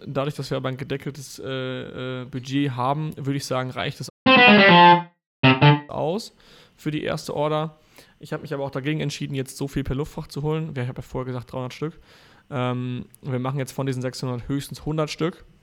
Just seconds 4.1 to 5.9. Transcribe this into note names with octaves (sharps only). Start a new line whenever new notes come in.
C4
B3
G#3
G3
F3
C3
D3